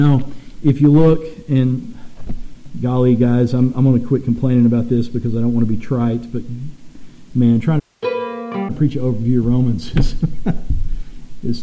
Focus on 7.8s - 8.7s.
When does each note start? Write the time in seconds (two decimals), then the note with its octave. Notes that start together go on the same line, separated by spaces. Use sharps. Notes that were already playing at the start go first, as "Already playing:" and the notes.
8.03 A#3 B4
8.52 G3 D5